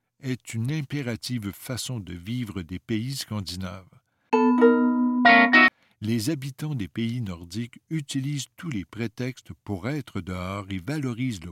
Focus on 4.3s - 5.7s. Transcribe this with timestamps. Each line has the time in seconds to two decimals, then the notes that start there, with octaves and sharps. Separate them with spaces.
4.33 B3 A4
4.58 D#4 A#4
5.25 A3 C#4 A#4 F5
5.53 D#4 F4 F#4 D#5 E5